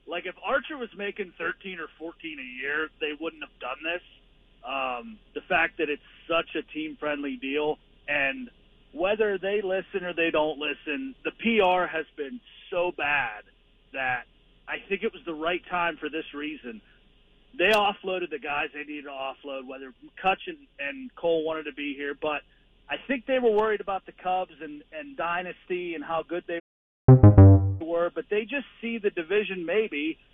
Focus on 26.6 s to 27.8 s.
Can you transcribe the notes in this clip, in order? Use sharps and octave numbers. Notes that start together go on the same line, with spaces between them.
C3
G#2
G2